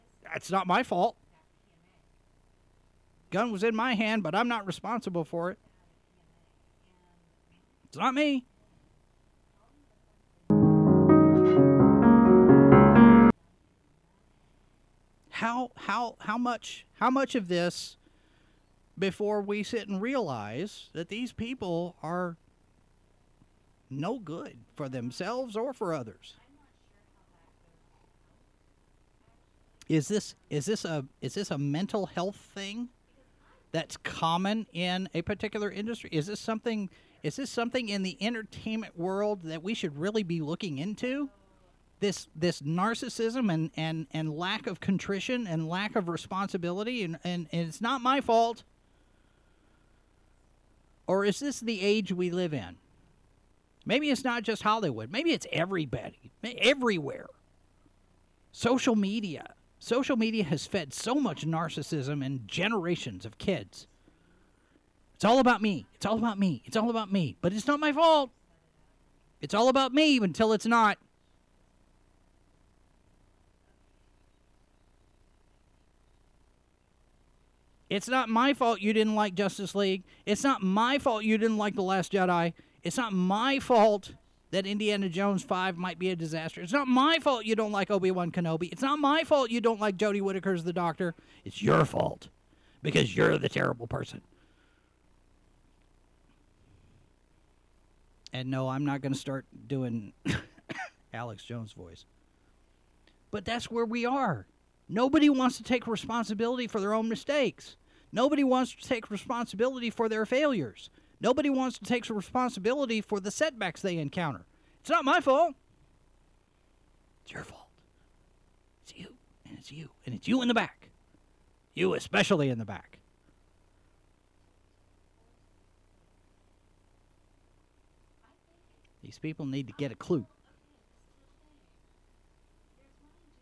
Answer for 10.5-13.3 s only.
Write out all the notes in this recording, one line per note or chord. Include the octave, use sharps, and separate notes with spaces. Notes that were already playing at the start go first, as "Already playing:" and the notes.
Already playing: F#2 D#3 G#3 D#4
D#3
F#2
D#4
F#3
C#3
C#2
A#3
F#3
C#3
C#2
A#3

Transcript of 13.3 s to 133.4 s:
How how how much how much of this before we sit and realize that these people are no good for themselves or for others? Is this is this a is this a mental health thing that's common in a particular industry? Is this something is this something in the entertainment world that we should really be looking into? This this narcissism and, and, and lack of contrition and lack of responsibility and, and, and it's not my fault. Or is this the age we live in? Maybe it's not just Hollywood. Maybe it's everybody, everywhere. Social media. Social media has fed so much narcissism in generations of kids. It's all about me. It's all about me. It's all about me. But it's not my fault. It's all about me until it's not. It's not my fault you didn't like Justice League. It's not my fault you didn't like The Last Jedi. It's not my fault that Indiana Jones 5 might be a disaster. It's not my fault you don't like Obi Wan Kenobi. It's not my fault you don't like Jodie Whittaker's The Doctor. It's your fault because you're the terrible person. And no, I'm not going to start doing Alex Jones' voice. But that's where we are. Nobody wants to take responsibility for their own mistakes. Nobody wants to take responsibility for their failures. Nobody wants to take responsibility for the setbacks they encounter. It's not my fault. It's your fault. It's you, and it's you, and it's you in the back. You especially in the back. These people need to get a clue.